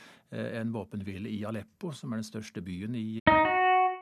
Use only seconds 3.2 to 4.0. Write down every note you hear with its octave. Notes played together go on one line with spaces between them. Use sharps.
D#4
F#4